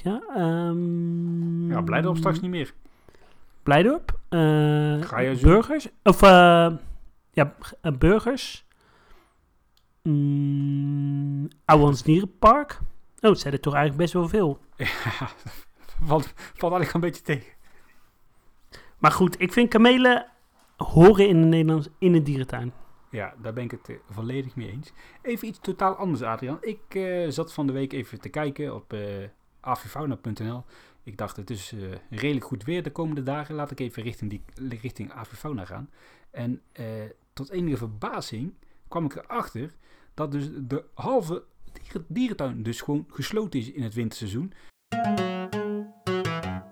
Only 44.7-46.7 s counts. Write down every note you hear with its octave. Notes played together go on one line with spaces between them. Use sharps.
A#3
G#3
F#3
G#3
F#3
E3
F#2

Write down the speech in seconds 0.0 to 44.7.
Ja, Ehm Ja, Blijdorp straks niet meer. Blijdorp. eh, Ga je zo- burgers. Of eh, ja, eh, burgers. Mm, Ouwans Dierenpark. Oh, het zijn er toch eigenlijk best wel veel. valt, valt eigenlijk een beetje tegen. Maar goed, ik vind kamelen horen in de Nederlands in een dierentuin. Ja, daar ben ik het volledig mee eens. Even iets totaal anders, Adrian. Ik zat van de week even te kijken op avifauna.nl. Ik dacht, het is eh, redelijk goed weer de komende dagen. Laat ik even richting, die, richting avifauna gaan. En eh, tot enige verbazing kwam ik erachter dat dus de halve dieren- dierentuin dus gewoon gesloten is in het winterseizoen.